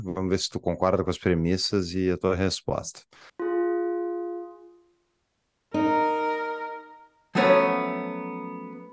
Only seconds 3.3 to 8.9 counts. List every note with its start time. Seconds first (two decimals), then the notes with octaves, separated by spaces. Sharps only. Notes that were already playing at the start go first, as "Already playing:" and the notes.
3.40 F4 G#4
5.74 D#4 A#4
7.35 F3 F#3 A3 B3 C#4 C#5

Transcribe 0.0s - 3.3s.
Vamos ver se tu concorda com as premissas e a tua resposta.